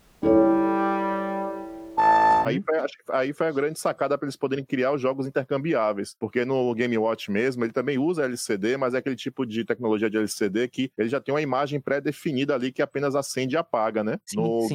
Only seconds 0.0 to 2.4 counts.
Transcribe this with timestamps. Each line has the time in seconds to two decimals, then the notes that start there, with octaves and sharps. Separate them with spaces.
0.23 G3 E4 A4 C#5
1.98 A1 A5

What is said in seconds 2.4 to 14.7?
aí, foi, acho que aí foi a grande sacada para eles poderem criar os jogos intercambiáveis. Porque no Game Watch mesmo, ele também usa LCD, mas é aquele tipo de tecnologia de LCD que ele já tem uma imagem pré-definida ali que apenas acende e apaga, né? Sim, no sim.